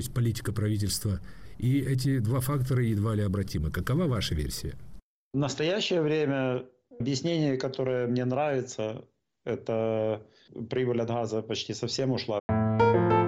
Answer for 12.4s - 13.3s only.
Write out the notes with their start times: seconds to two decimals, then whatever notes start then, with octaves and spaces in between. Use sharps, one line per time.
12.49 A2
12.80 A#4
12.94 F3
13.10 A4